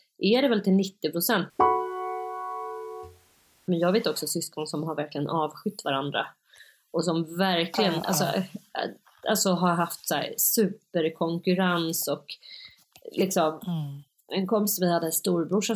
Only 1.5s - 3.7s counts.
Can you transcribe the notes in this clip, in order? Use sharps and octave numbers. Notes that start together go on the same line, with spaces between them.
F#4 A4 F#5 B5 C#6